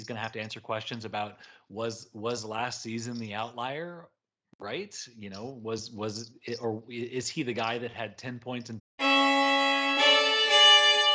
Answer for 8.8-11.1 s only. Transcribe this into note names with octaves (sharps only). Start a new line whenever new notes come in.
C#4 E5
A4 D5
G#4 D5